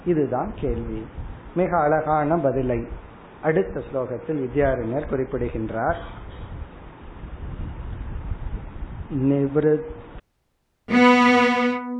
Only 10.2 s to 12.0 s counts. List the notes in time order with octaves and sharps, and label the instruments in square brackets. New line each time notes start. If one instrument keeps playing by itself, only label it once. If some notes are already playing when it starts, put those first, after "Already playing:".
[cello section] B3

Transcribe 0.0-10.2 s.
இதுதான் கேள்வி. மிக அழகான பதிலை அடுத்த ஸ்லோகத்தில் வித்யாரண்யர் குறிப்பிடுகின்றார். நிவத்த